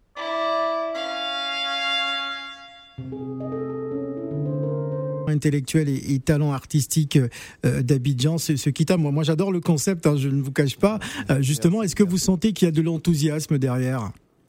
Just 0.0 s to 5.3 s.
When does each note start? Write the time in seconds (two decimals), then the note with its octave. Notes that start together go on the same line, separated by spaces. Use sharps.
0.16 E4 D5
0.95 C#4 F5
2.98 C3
3.12 G#4
3.40 D#5
3.52 A4
3.69 A4
3.91 C#4
4.17 E4
4.31 D3
4.46 C5
4.63 A#4
4.92 C5